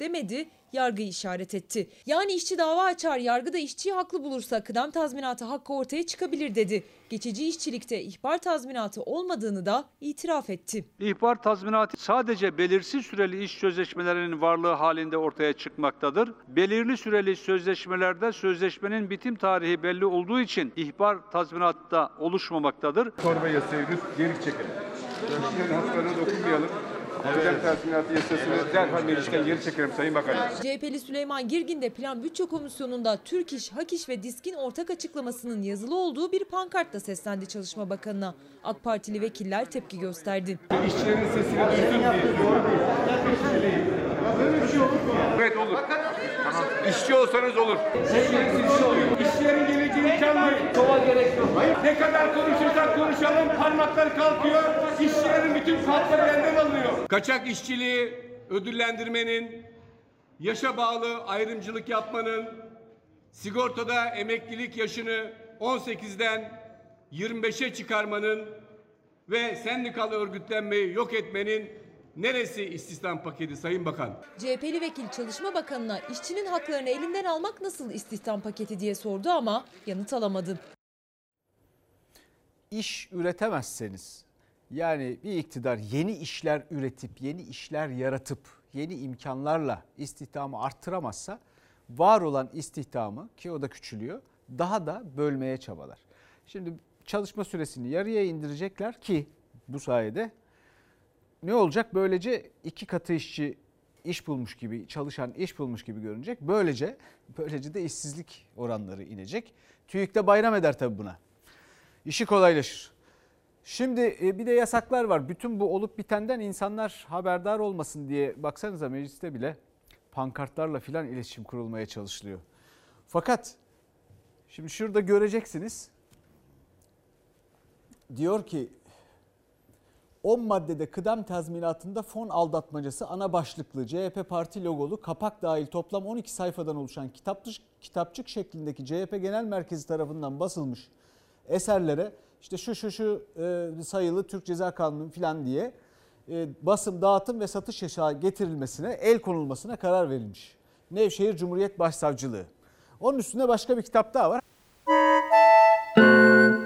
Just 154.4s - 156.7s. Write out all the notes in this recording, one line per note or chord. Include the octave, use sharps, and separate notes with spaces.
D#4 C#5 B5
E5 A5
B2 A3 F#4 C5 F#6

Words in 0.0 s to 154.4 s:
demedi, yargıyı işaret etti. Yani işçi dava açar, yargı da işçiyi haklı bulursa kıdem tazminatı hakkı ortaya çıkabilir dedi. Geçici işçilikte ihbar tazminatı olmadığını da itiraf etti. İhbar tazminatı sadece belirsiz süreli iş sözleşmelerinin varlığı halinde ortaya çıkmaktadır. Belirli süreli sözleşmelerde sözleşmenin bitim tarihi belli olduğu için ihbar tazminatı da oluşmamaktadır. Torba yasayı geri çekelim. Görüşlerin haklarına dokunmayalım. Özel tazminatı yasasını derhal meclisten geri çekelim Sayın Bakanım. CHP'li Süleyman Girgin de Plan Bütçe Komisyonu'nda Türk İş, Hak İş ve Disk'in ortak açıklamasının yazılı olduğu bir pankartla seslendi Çalışma Bakanı'na. AK Partili vekiller tepki gösterdi. İşçilerin sesini duysun diye. Böyle bir şey olur mu? Evet olur. İşçi olsanız olur. İşçilerin geleceği imkanları. Kova gerek yok. Ne kadar konuşursak konuşalım parmaklar kalkıyor. İşçilerin bütün hakları benden alınıyor. Kaçak işçiliği ödüllendirmenin, yaşa bağlı ayrımcılık yapmanın, sigortada emeklilik yaşını 18'den 25'e çıkarmanın ve sendikal örgütlenmeyi yok etmenin neresi istihdam paketi Sayın Bakan? CHP'li vekil Çalışma Bakanı'na işçinin haklarını elinden almak nasıl istihdam paketi diye sordu ama yanıt alamadı. İş üretemezseniz yani bir iktidar yeni işler üretip yeni işler yaratıp yeni imkanlarla istihdamı arttıramazsa var olan istihdamı ki o da küçülüyor daha da bölmeye çabalar. Şimdi çalışma süresini yarıya indirecekler ki bu sayede ne olacak? Böylece iki katı işçi iş bulmuş gibi, çalışan iş bulmuş gibi görünecek. Böylece böylece de işsizlik oranları inecek. TÜİK de bayram eder tabii buna. İşi kolaylaşır. Şimdi e, bir de yasaklar var. Bütün bu olup bitenden insanlar haberdar olmasın diye baksanıza mecliste bile pankartlarla filan iletişim kurulmaya çalışılıyor. Fakat şimdi şurada göreceksiniz. Diyor ki 10 maddede kıdem tazminatında fon aldatmacası ana başlıklı CHP parti logolu kapak dahil toplam 12 sayfadan oluşan kitapçık, kitapçık şeklindeki CHP Genel Merkezi tarafından basılmış eserlere işte şu şu şu e, sayılı Türk Ceza Kanunu filan diye e, basım, dağıtım ve satış yasağı getirilmesine, el konulmasına karar verilmiş. Nevşehir Cumhuriyet Başsavcılığı. Onun üstünde başka bir kitap daha var.